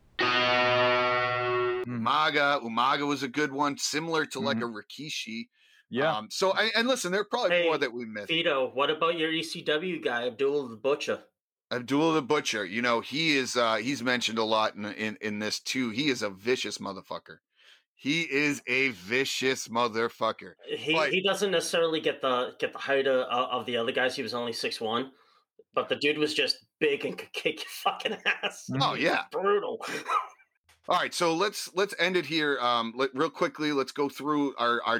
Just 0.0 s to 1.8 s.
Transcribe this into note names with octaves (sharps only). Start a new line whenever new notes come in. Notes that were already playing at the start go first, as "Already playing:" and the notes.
F#4 D#5